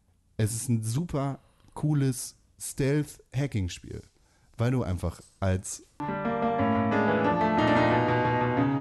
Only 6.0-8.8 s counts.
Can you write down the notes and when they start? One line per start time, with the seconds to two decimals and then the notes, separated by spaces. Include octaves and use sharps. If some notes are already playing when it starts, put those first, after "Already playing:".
Already playing: D3 D4
6.08 G3
6.25 A#3
6.42 A#3
6.59 A2 C#4
6.75 A2
6.91 G#3 D4
7.08 E3
7.24 F3 D4
7.41 A3
7.57 A#2 D#4
7.67 D4
7.75 A#2 D#4
7.91 B2
8.08 B2
8.25 B2
8.41 B2
8.57 C#3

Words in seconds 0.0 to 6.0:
es ist ein super cooles Stealth-Hacking-Spiel, weil du einfach als